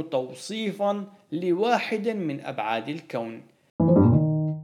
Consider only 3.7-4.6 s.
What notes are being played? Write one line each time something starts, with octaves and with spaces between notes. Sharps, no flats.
E3
F3
G2
A#2
D#3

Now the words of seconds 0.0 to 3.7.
توصيفا لواحد من أبعاد الكون.